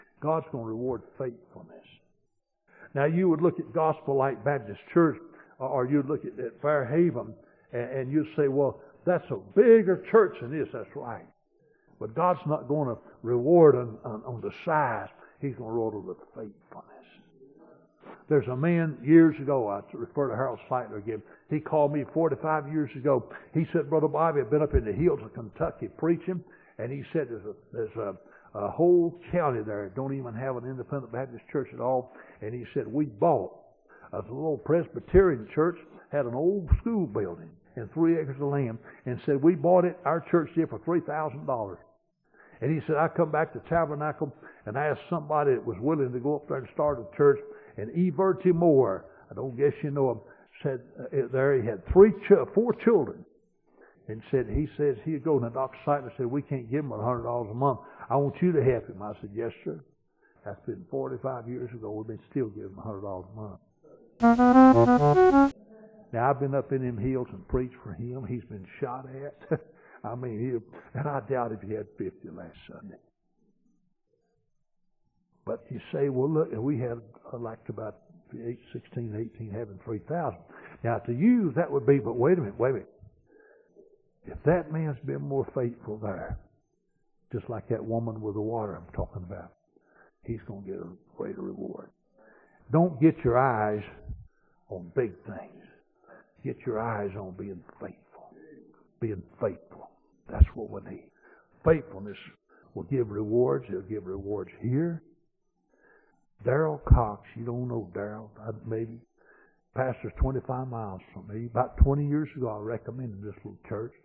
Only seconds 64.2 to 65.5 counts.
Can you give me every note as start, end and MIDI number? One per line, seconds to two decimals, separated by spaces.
64.23 64.32 58
64.37 64.50 59
64.53 64.72 60
64.73 64.83 46
64.86 64.95 59
64.98 65.12 50
65.15 65.28 66
65.31 65.44 61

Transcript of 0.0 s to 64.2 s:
God's going to reward faithfulness. Now, you would look at Gospel Light Baptist Church, or you'd look at, at Fairhaven, and, and you'd say, well, that's a bigger church than this. That's right. But God's not going to reward on, on, on the size. He's going to reward on the faithfulness. There's a man years ago, I refer to Harold Sightler again. He called me 45 years ago. He said, Brother Bobby, I've been up in the hills of Kentucky preaching, and he said there's a, there's a, a whole county there don't even have an independent Baptist church at all. And he said, we bought a little Presbyterian church, had an old school building and three acres of land, and said, we bought it, our church did, for $3,000. And he said, I come back to Tabernacle and asked somebody that was willing to go up there and start a church. And E. Bertie Moore, I don't guess you know him, said uh, there he had three, ch- four children. And said, he says, he'd go, and Dr. Sightler said, we can't give him a $100 a month. I want you to help him. I said, yes, sir. That's been 45 years ago. We've been still giving him $100 a month.